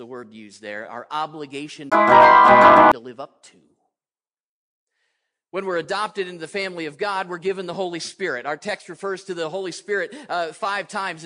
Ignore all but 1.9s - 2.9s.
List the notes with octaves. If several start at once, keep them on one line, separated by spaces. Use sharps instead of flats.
G#3 E4 D6
B2 G3 A#5
E5 G5 B5 C6
B2 G3 G#3 B3
G#3 D4 E4
D#3